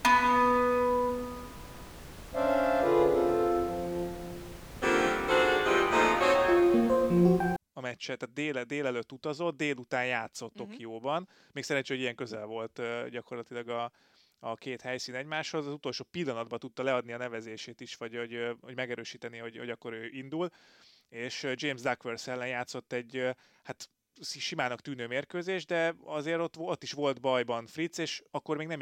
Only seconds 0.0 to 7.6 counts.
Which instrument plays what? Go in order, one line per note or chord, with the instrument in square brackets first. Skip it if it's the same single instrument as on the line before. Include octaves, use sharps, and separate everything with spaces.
[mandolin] B3
[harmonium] C#4 D4 C5 D5 E5 F5
D3 F4 G#4 B4
C4 F4 A4
F3
[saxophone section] D3 D#3 F3 G3 A#3 C4
D#3 D4 F#4 G#4 A4 C5
C3 E3 G3 F4 G4 D#5
A#2 F3 A3 D#4 C5 D#5
C4 D#4 F#4 C#5
[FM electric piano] F4
A#3
C5
F3
F#4
G5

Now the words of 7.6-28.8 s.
a meccset, tehát dél, délelőtt utazott, délután játszott uh-huh. Tokióban. Még szerencsé, hogy ilyen közel volt ö, gyakorlatilag a, a két helyszín egymáshoz. Az utolsó pillanatban tudta leadni a nevezését is, vagy hogy, hogy megerősíteni, hogy, hogy akkor ő indul. És James Duckworth ellen játszott egy, hát simának tűnő mérkőzés, de azért ott, ott is volt bajban Fritz, és akkor még nem